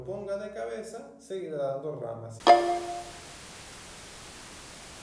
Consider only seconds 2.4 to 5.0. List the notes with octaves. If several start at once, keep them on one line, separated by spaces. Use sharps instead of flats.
F4 D5 F5